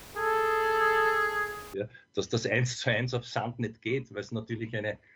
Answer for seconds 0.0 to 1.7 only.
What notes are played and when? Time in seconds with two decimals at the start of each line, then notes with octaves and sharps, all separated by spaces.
0.16 G#4 A4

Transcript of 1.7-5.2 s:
Ja. Dass das eins zu eins auf Sand nicht geht, weil es natürlich eine